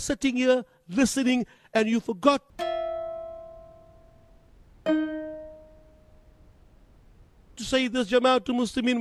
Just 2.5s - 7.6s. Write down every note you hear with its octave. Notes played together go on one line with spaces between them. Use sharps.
F4 E5
D#4 D#5